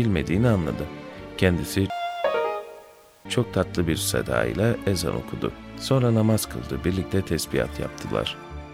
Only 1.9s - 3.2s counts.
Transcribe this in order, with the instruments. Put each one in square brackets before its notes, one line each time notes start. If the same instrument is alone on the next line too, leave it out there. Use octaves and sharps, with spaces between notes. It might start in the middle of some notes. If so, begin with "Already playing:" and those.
Already playing: [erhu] F5
[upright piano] C#5 [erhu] D#5
[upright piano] A#4
G#4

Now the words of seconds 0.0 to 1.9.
bilmediğini anladı. Kendisi